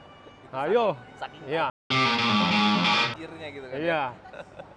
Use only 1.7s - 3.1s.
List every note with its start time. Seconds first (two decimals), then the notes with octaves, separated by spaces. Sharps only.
1.91 C3
2.05 A#2
2.18 A#2
2.29 G#2
2.40 F2
2.51 G#2
2.75 F2
2.84 G#2
2.93 A#2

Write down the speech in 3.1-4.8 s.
gitu kan. iya.